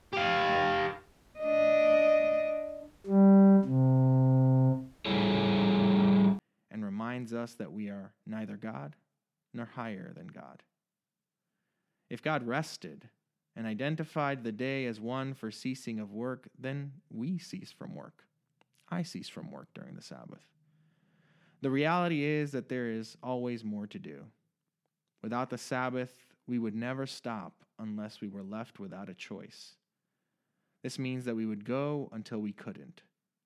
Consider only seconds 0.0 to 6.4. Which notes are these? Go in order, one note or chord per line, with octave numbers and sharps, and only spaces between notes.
G4 F5
D4 D#5
G3
C3
G3 E4 G#4 A4 C#5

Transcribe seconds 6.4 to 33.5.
and reminds us that we are neither God nor higher than God. If God rested and identified the day as one for ceasing of work, then we cease from work. I cease from work during the Sabbath. The reality is that there is always more to do. Without the Sabbath, we would never stop unless we were left without a choice. This means that we would go until we couldn't.